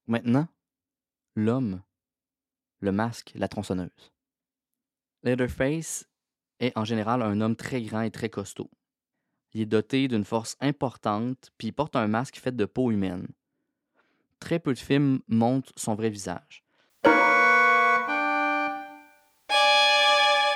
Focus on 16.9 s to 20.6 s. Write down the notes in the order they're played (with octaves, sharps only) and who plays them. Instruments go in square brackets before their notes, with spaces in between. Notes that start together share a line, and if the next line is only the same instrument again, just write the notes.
[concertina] A#3 B4 C#6 [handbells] D#4 A#4 C#5
[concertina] D4 G5
[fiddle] D5 G#5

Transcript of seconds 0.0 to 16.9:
Maintenant, l'homme, le masque, la tronçonneuse. Leatherface est en général un homme très grand et très costaud. Il est doté d'une force importante, puis il porte un masque fait de peau humaine. Très peu de films montrent son vrai visage.